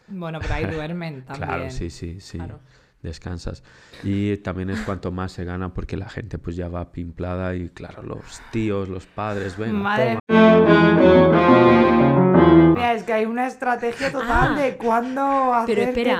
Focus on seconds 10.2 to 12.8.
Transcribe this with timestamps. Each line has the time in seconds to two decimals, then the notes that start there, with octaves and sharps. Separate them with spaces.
10.30 F2 A3
10.47 F2
10.64 E3 G#3
10.81 F2
10.98 E2 F#3
11.15 E2
11.31 F3 G#3
11.48 B2
11.66 D#2
11.83 D#2
12.00 C#3
12.16 F#3
12.33 E2 F3
12.50 E3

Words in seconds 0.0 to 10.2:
Bueno, pero ahí duermen también. Claro, sí, sí, sí. Claro. Descansas. Y también es cuanto más se gana porque la gente pues ya va pimplada y claro, los tíos, los padres, ven, Madre toma.